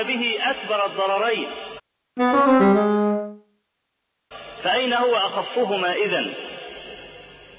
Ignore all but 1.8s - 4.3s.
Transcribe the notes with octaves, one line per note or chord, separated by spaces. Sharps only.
B3
C#4
C4
G3
G#3